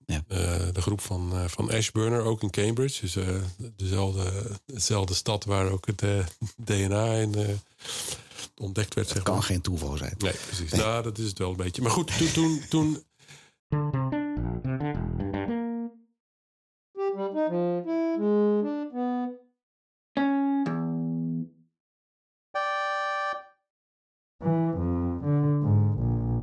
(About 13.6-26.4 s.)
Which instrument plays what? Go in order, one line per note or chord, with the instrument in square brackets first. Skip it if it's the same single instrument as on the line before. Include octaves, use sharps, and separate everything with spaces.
[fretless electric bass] D3
C3
D4
A#1
C3
D3
E1
G2
G2
A#3
[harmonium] G4
G3
D#4
F3
E4
G#3
D4
B3
[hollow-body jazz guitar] C#4
E2
[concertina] D5 G5
[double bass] E3
F2
D3
G#2
A#1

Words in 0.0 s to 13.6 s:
Ja. Eh, de groep van, eh, van Ashburner, ook in Cambridge. Dus dezelfde, dezelfde stad waar ook het DNA in ontdekt werd. Zeg kan maar. geen toeval zijn. Nee, precies. Nou, dat is het wel een beetje. Maar goed, toen, toen, toen,